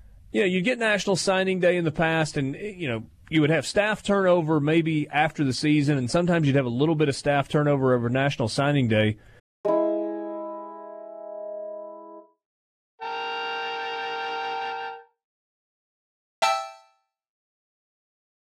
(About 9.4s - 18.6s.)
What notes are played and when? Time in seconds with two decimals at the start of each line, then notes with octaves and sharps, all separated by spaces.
9.65 G#3 E4
13.02 A#4 G5 A5
16.42 E5 G5 A5 E6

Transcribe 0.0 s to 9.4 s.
you know, you get National Signing Day in the past, and you know you would have staff turnover maybe after the season, and sometimes you'd have a little bit of staff turnover over National Signing Day.